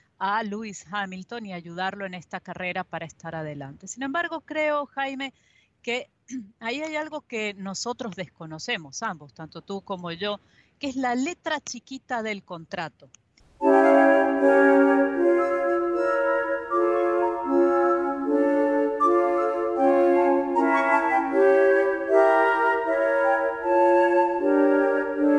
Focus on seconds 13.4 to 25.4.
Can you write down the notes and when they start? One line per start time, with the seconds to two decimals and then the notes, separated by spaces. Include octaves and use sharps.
13.60 C#4 E4 G4 C#5 A5
13.72 G5
13.82 F5
13.94 G5
14.37 C#4 G4 A#4 C#5
15.15 F4 C#5
15.40 E6
15.66 E6
15.91 E4 A#4 C#5 E6
16.69 F4 A4 C#5 D6
16.94 C#6
17.20 A#5
17.45 C#4 F4 C#5 E6
18.23 D4 A4 C#5
18.99 F4 A4 C#5 D6
19.38 E6
19.76 C#4 F4 C#5 G5
20.16 A5
20.53 C#4 E4 A#4 A#5
20.73 C#6
20.92 A5
21.11 G5
21.30 E4 G4 C#5
22.08 E4 G4 A#4 E5
22.84 E4 A#4 C#5 E5
23.24 G5
23.61 F4 C#5 A5
24.39 D4 G4 A#4 C#5
25.15 D4 A4 C#5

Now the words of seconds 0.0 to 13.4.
a Lewis Hamilton y ayudarlo en esta carrera para estar adelante. Sin embargo, creo, Jaime, que ahí hay algo que nosotros desconocemos, ambos, tanto tú como yo, que es la letra chiquita del contrato